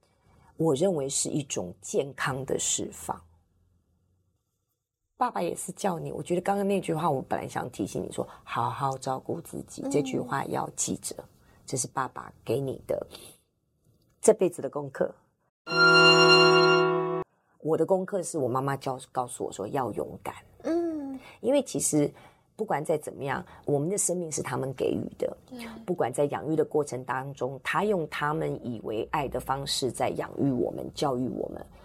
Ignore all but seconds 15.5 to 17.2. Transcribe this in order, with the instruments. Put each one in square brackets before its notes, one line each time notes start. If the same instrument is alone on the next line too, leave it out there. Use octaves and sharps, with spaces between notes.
[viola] E3 F#4 [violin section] F6